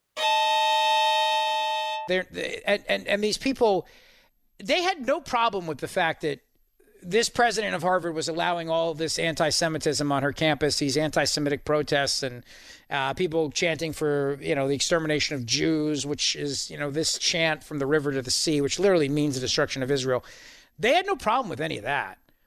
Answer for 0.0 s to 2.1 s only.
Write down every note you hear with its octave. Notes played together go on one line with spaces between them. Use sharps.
D#5 A5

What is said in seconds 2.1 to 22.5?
They're, and, and, and these people, they had no problem with the fact that this president of Harvard was allowing all this anti-Semitism on her campus, these anti-Semitic protests, and uh, people chanting for you know the extermination of Jews, which is you know this chant from the river to the sea, which literally means the destruction of Israel. They had no problem with any of that.